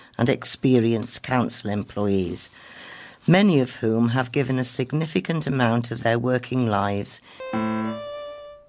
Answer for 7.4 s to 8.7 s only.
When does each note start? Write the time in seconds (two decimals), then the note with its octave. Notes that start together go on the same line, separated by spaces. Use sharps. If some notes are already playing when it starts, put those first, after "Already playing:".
Already playing: C5
7.53 A2
7.85 D5